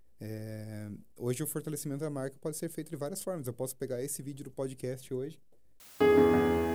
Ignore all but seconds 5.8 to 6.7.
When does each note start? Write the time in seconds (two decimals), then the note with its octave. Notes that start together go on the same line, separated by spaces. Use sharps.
6.00 E2 G#4
6.17 E2
6.34 E2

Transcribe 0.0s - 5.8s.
É, hoje o fortalecimento da marca pode ser feito de várias formas. Eu posso pegar esse vídeo do podcast hoje